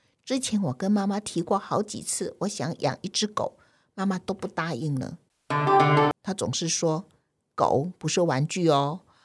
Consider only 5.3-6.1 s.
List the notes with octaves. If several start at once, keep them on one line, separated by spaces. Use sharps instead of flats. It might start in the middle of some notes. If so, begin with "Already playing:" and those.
D3
G4
D3
A4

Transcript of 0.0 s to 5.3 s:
之前我跟妈妈提过好几次，我想养一只狗，妈妈都不答应了。